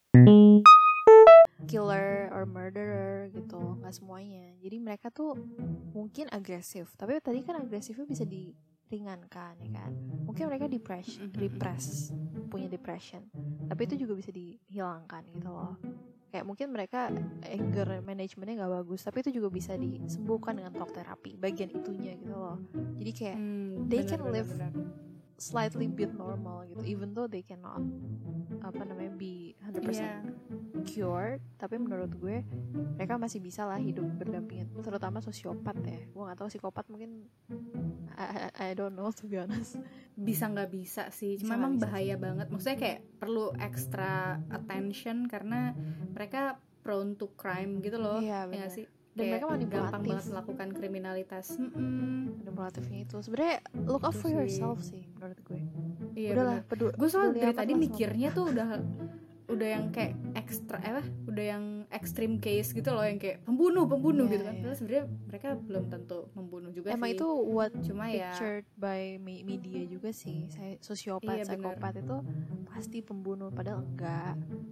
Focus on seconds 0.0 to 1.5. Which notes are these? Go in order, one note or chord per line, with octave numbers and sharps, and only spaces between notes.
B2
G#3
D#6
A4
E5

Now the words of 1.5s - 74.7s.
killer or murderer gitu. Nggak semuanya. Jadi mereka tuh mungkin agresif. Tapi tadi kan agresifnya bisa diringankan ya kan? Mungkin mereka depression Mm-hmm. depress punya depression. Tapi itu juga bisa dihilangkan gitu loh. Kayak mungkin mereka anger managementnya nggak bagus tapi itu juga bisa disembuhkan dengan talk terapi bagian itunya gitu loh. Jadi kayak Hmm, they benar, can live benar. Slightly bit normal gitu even though they cannot apa namanya be 100% Iya. cured tapi menurut gue mereka masih bisa lah hidup berdampingan terutama sosiopat ya. Gue nggak tahu psikopat mungkin I, I, I don't know to be honest. Bisa nggak bisa sih cuma nggak emang bisa bahaya banget. Maksudnya kayak perlu extra attention karena mereka prone to crime gitu loh Iya, ya sih Dan kayak mereka manipulatif. gampang banget melakukan kriminalitas Mm-mm. manipulatifnya itu sebenarnya look out for sih. yourself sih menurut gue iya udahlah peduli gue soal dari tadi mikirnya tuh udah udah yang kayak ekstra apa udah yang extreme case gitu loh yang kayak pembunuh pembunuh Iya, gitu kan iya. Padahal sebenarnya mereka belum tentu membunuh juga emang sih itu what cuma ya pictured by me- media juga sih saya sosiopat Iya, bener. psikopat itu pasti pembunuh padahal enggak